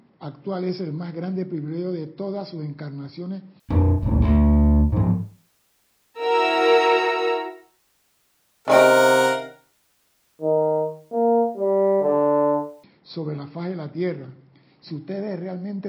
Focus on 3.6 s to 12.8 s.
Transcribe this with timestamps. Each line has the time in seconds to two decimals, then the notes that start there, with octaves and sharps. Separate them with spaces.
3.70 F2 D4
4.03 D#1 G#1 D2
4.22 D2
4.92 G#2 F3
6.19 E4 F#4 A#4 A#5 E6
8.68 C3 D#3 C#4 G4 A#4 F5 F#5
10.41 D#3
11.12 A#3
11.57 G3
12.02 D3